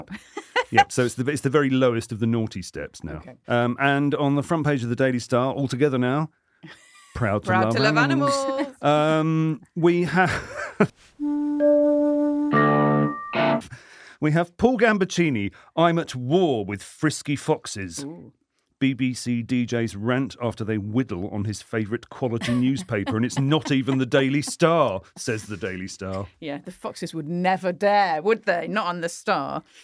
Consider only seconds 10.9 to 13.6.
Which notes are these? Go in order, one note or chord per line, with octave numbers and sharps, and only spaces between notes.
D4
D5
D2 D6 A#6
A#2 D3 E5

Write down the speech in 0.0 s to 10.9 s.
out. yeah, so it's the it's the very lowest of the naughty steps now. Okay. Um, and on the front page of the Daily Star, all together now, proud to Proud love to love animals. animals. Um, we have